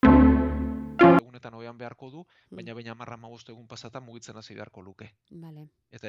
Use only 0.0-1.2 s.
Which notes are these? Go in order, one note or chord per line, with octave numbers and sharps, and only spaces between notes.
D2 A3 C4
F3 C#4 F4 F5